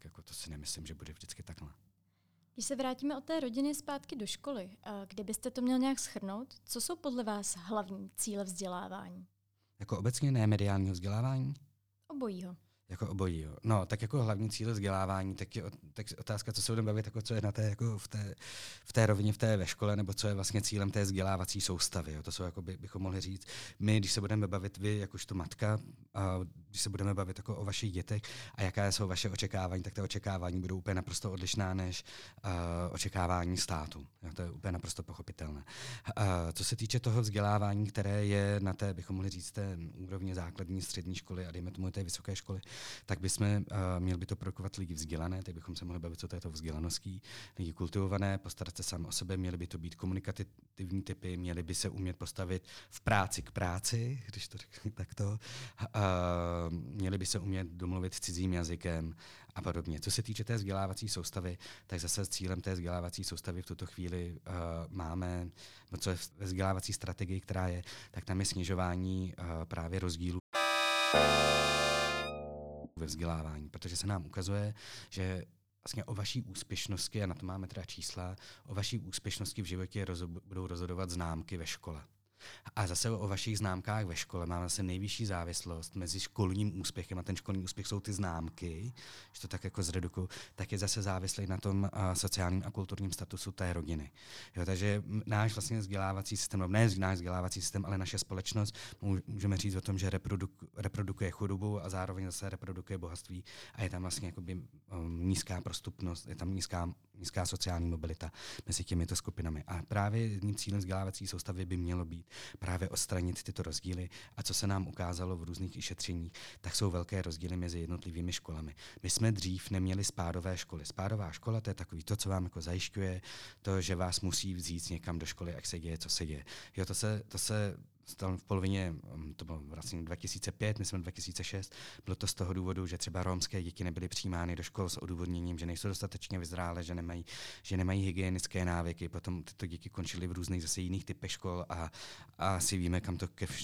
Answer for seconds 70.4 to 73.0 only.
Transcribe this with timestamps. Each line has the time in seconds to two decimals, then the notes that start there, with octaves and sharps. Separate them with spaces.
70.55 E4 D5 G5 D#6
71.14 D2 B3 F4 F#5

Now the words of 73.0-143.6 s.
ve vzdělávání, protože se nám ukazuje, že vlastně o vaší úspěšnosti, a na to máme teda čísla, o vaší úspěšnosti v životě rozho- budou rozhodovat známky ve škole. A zase o vašich známkách ve škole. Máme zase nejvyšší závislost mezi školním úspěchem a ten školní úspěch jsou ty známky, že to tak jako zreduku, tak je zase závislý na tom uh, sociálním a kulturním statusu té rodiny. Jo, takže náš vlastně vzdělávací systém, ne náš vzdělávací systém, ale naše společnost, můžeme říct o tom, že reproduk, reprodukuje chudobu a zároveň zase reprodukuje bohatství. A je tam vlastně jakoby, um, nízká prostupnost, je tam nízká, nízká sociální mobilita mezi těmito skupinami. A právě jedním cílem vzdělávací soustavy by mělo být právě odstranit tyto rozdíly. A co se nám ukázalo v různých šetřeních, tak jsou velké rozdíly mezi jednotlivými školami. My jsme dřív neměli spádové školy. Spádová škola to je takový to, co vám jako zajišťuje, to, že vás musí vzít někam do školy, jak se děje, co se děje. Jo, to se, to se stal v polovině, mm, to bylo vlastně 2005, my jsme 2006, bylo to z toho důvodu, že třeba romské děti nebyly přijímány do škol s odůvodněním, že nejsou dostatečně vyzrále, že nemají, že nemají hygienické návyky, potom tyto děti končily v různých zase jiných typech škol a, a si víme, kam to ke,